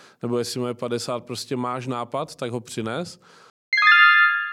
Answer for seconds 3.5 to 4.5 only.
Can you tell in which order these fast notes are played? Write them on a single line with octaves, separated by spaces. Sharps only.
C7 G#6 D#6 A6 F6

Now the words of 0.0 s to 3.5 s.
nebo jestli mu je 50, prostě máš nápad, tak ho přines.